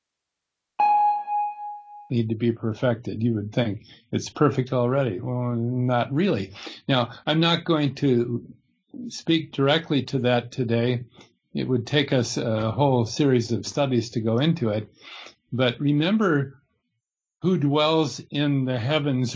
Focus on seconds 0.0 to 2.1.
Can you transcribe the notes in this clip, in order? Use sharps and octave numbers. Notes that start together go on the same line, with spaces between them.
G#5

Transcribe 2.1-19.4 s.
need to be perfected? You would think it's perfect already. Well, not really. Now, I'm not going to speak directly to that today. It would take us a whole series of studies to go into it. But remember who dwells in the heavens